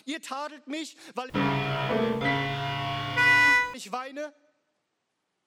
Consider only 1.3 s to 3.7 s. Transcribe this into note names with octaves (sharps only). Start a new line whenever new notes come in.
C2 G2 C#3
A3 A#3 B4
C#3 D4 F5 B6
B4